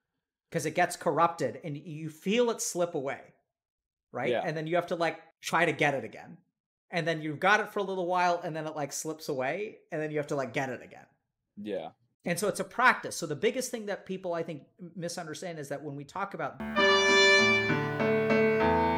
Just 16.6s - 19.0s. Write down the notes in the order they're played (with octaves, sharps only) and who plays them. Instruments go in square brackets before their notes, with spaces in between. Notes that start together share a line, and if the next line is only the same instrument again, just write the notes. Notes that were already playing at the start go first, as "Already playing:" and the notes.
Already playing: [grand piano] D2
[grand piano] G3 [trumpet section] D5
[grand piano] G3
A2
D3
A3
A3
E2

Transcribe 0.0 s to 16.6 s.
Because it gets corrupted and you feel it slip away. Right. Yeah. And then you have to like try to get it again. And then you've got it for a little while and then it like slips away and then you have to like get it again. Yeah. And so it's a practice. So the biggest thing that people I think misunderstand is that when we talk about